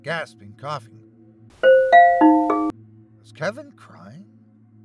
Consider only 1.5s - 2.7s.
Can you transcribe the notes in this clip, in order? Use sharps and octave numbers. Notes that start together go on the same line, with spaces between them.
C5
F5
D#4
G#4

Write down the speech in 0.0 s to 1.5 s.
gasping, coughing.